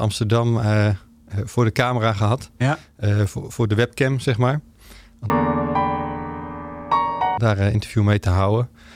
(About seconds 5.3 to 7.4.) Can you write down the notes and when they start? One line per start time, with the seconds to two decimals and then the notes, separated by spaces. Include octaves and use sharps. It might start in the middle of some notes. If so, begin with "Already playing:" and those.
Already playing: E2 D3 A#3 D4 A#5 C#6
5.75 G5 B5
6.91 A#5 C#6
7.21 F#5 A#5